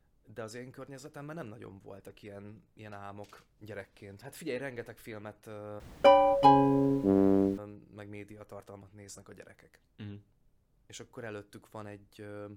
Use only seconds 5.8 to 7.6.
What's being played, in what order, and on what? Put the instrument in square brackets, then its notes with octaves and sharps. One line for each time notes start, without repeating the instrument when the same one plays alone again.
[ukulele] D4 G5 B5 [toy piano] C#5
[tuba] C#3 [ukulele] C5 G#5 B5
[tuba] G2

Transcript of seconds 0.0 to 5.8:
de az én környezetemben nem nagyon voltak ilyen, ilyen álmok gyerekként. Hát figyelj, rengeteg filmet,